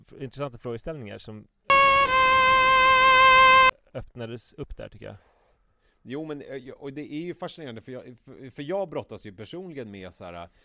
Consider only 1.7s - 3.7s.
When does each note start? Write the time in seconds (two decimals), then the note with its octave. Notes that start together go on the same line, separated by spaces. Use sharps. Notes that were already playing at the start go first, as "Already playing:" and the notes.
Already playing: C#5
2.10 C5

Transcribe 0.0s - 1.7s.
intressanta frågeställningar som